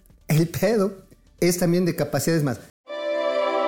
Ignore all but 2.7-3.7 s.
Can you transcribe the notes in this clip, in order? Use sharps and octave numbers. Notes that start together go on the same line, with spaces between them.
C4 E4 G4 D5